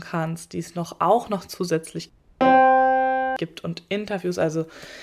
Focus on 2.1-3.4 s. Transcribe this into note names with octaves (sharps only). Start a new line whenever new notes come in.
C4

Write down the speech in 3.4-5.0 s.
gibt und Interviews. Also